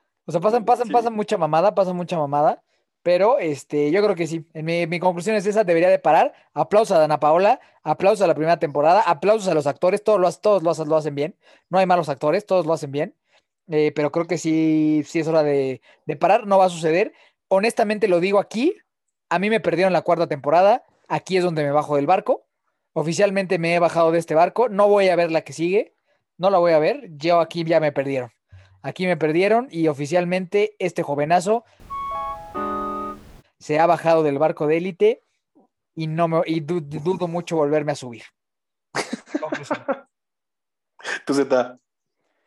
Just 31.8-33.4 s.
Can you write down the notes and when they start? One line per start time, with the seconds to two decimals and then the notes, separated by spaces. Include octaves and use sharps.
31.90 C#6
32.11 E5 G#5
32.55 G#3 D4 F#4 D#6